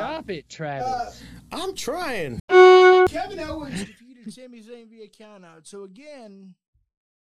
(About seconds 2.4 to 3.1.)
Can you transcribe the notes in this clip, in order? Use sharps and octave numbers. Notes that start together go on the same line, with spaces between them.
F#4